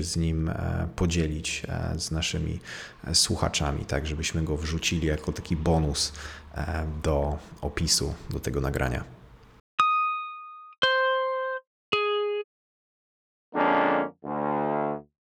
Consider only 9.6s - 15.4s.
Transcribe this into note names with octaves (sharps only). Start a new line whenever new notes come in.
D#6
C5
G#4
F2 D3 G#3 A#3 C#4 D4
D2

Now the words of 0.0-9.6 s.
z nim e, podzielić e, z naszymi słuchaczami, tak żebyśmy go wrzucili jako taki bonus E, do opisu do tego nagrania?